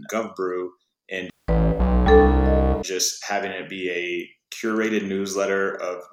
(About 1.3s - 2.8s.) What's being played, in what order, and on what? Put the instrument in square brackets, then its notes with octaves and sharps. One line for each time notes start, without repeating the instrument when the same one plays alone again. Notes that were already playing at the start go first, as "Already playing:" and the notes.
[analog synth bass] A1 [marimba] B4 D5
[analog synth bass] B1
[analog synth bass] C2 [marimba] G3 D4 A4
[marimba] D#5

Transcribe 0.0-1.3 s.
GovBrew and